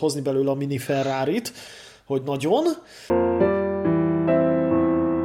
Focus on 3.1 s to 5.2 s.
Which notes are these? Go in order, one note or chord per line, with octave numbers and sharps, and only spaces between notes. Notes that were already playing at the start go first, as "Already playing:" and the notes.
Already playing: F2 A#3 A#4 C5
G3 D5
E3
C4 E5
E2